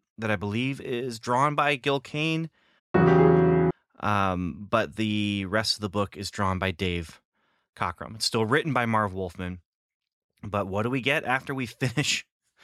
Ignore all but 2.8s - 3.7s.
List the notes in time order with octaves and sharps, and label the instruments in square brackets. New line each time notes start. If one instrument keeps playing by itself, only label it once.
[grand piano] E2 C#3 F#3 [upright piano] F#4
[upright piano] G4
G#4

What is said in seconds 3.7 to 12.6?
um, but the rest of the book is drawn by Dave Cockrum. It's still written by Marv Wolfman, but what do we get after we finish